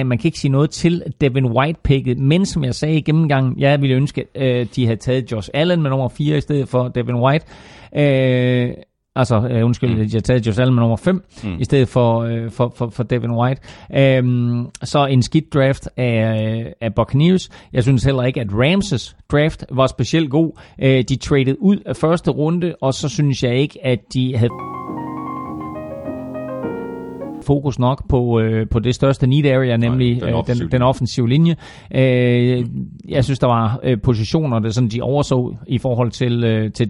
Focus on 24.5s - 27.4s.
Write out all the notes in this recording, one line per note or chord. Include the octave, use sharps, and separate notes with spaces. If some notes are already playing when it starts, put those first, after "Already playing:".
Already playing: F2 C3 F#3 C6
C#6
C6
F2 C3 D#3 A#3 D#4 C6
A#5
C6
C#6
C6
C6
F1 D#2 D#3 C#6
C6
D#5
C#5
F1 F2 C3 D#5
D#5
C5
C2 C3 F#3 A3 A#4
D#3 A#3 C#4 C#5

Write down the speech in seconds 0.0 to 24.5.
Man kan ikke sige noget til Devin White picket, men som jeg sagde i gennemgangen, jeg ville ønske, at de havde taget Josh Allen med nummer 4 i stedet for Devin White. Øh, altså, øh, undskyld, mm. de har taget Josh Allen nummer 5 mm. i stedet for, øh, for, for, for Devin White. Øhm, så en skidt draft af, af Buccaneers. Jeg synes heller ikke, at Ramses draft var specielt god. Øh, de traded ud af første runde, og så synes jeg ikke, at de havde